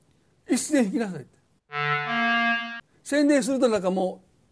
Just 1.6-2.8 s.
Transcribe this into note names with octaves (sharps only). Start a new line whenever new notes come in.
D3
A#3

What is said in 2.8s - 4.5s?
洗礼するとなんかも